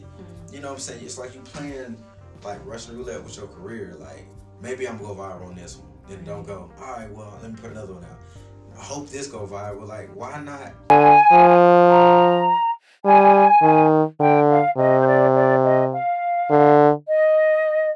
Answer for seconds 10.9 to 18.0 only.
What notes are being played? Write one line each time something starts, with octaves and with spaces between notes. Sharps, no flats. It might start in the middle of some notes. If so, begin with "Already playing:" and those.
Already playing: D3 G#5
F3
A#5
G3 G#5
D#3
D3 G5
F5
C3 D#5
C5
D5
D5
D#5
F5
D3
D#5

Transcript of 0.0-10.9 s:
hmm. you know what I'm saying? It's like you playing like Russian roulette with your career. Like maybe I'm gonna go viral on this one, then don't go. Hmm. All right, well let me put another one out. I hope this go viral. Like why not